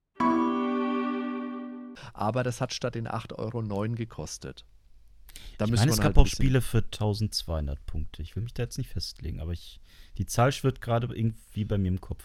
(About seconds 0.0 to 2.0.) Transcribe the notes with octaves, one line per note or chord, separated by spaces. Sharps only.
B3 D4 E4 G4 C#6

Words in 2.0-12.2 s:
Aber das hat statt den 8,09 Euro gekostet. Da ich meine, es gab halt auch Spiele für 1200 Punkte. Ich will mich da jetzt nicht festlegen, aber ich, die Zahl schwirrt gerade irgendwie bei mir im Kopf.